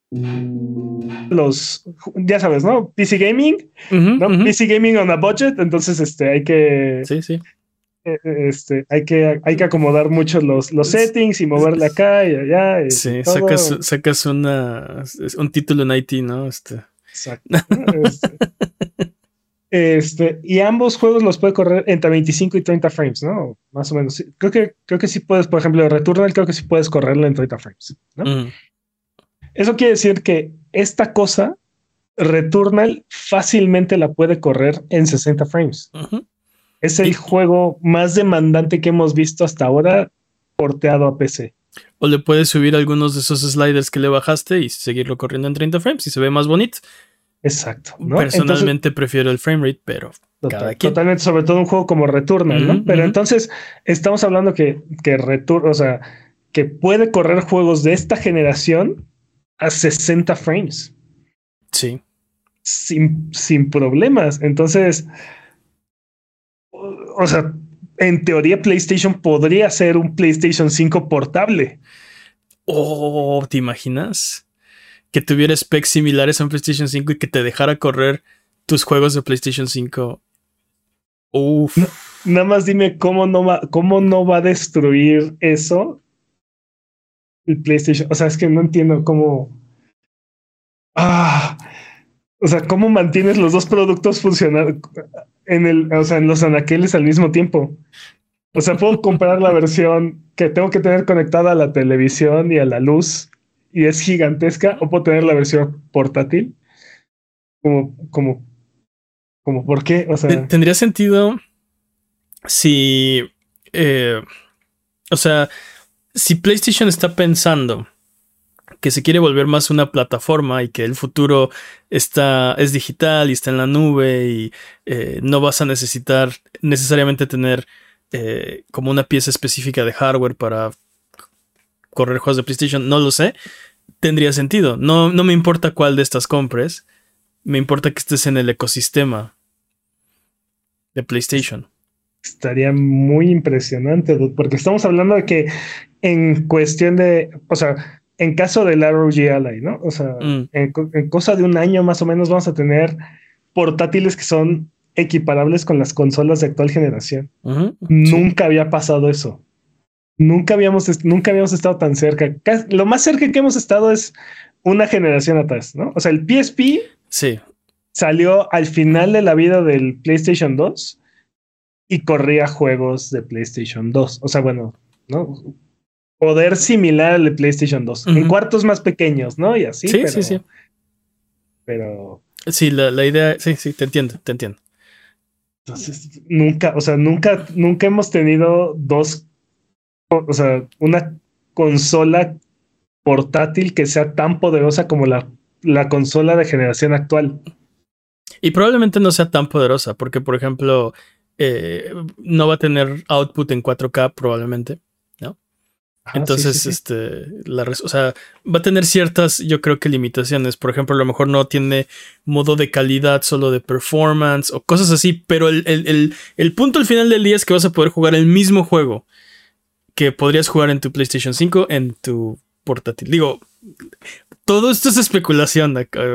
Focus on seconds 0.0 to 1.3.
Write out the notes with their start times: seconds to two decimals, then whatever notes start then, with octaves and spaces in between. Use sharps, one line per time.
0.12 B2
0.33 B2
0.54 A#3
0.76 F4
0.97 A#2